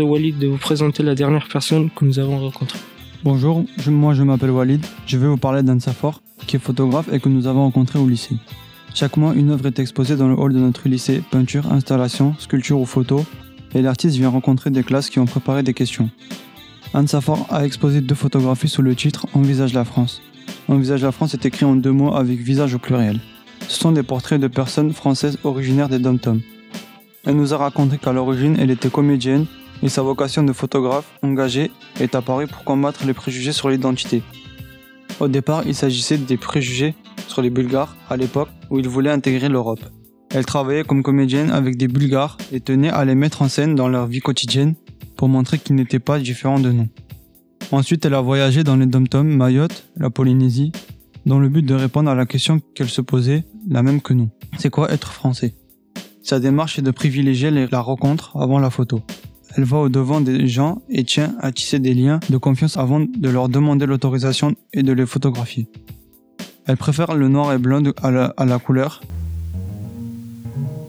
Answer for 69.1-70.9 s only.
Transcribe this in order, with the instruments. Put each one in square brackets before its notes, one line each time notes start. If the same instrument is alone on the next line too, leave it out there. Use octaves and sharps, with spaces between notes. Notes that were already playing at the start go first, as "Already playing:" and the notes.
Already playing: [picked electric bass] E2
F#2
G#2
A#2
A#2
C#3
D#3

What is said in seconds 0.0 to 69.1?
Walid de vous présenter la dernière personne que nous avons rencontrée. Bonjour, moi je m'appelle Walid. Je vais vous parler d'Anne Safor, qui est photographe et que nous avons rencontré au lycée. Chaque mois, une œuvre est exposée dans le hall de notre lycée, peinture, installation, sculpture ou photo, et l'artiste vient rencontrer des classes qui ont préparé des questions. Anne Safor a exposé deux photographies sous le titre Envisage la France. Envisage la France est écrit en deux mots avec visage au pluriel. Ce sont des portraits de personnes françaises originaires des dom Elle nous a raconté qu'à l'origine, elle était comédienne et sa vocation de photographe engagée est apparue pour combattre les préjugés sur l'identité. Au départ, il s'agissait des préjugés sur les Bulgares à l'époque où ils voulaient intégrer l'Europe. Elle travaillait comme comédienne avec des Bulgares et tenait à les mettre en scène dans leur vie quotidienne pour montrer qu'ils n'étaient pas différents de nous. Ensuite, elle a voyagé dans les dom Mayotte, la Polynésie, dans le but de répondre à la question qu'elle se posait, la même que nous. C'est quoi être français? Sa démarche est de privilégier la rencontre avant la photo. Elle va au devant des gens et tient à tisser des liens de confiance avant de leur demander l'autorisation et de les photographier. Elle préfère le noir et blanc de- à, la, à la couleur